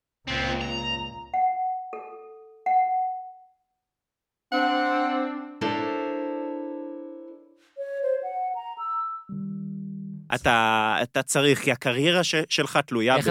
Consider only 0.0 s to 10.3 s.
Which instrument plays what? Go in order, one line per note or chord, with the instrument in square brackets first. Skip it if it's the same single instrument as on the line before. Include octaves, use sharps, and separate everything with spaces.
[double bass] C#2 A#2 [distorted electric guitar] B3 C4
[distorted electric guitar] A#5
[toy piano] F#5
A4
F#5
[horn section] C4 [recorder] D4 [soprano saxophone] F#5
[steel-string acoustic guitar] D4 E4 A4 A#4 C5 C#5
[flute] C#5
C5
F#5
A#5
E6
[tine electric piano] D#3 G3